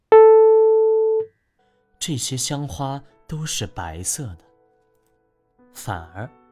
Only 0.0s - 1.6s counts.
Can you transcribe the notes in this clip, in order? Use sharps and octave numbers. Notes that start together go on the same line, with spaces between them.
A4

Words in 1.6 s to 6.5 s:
这些香花都是白色的，反而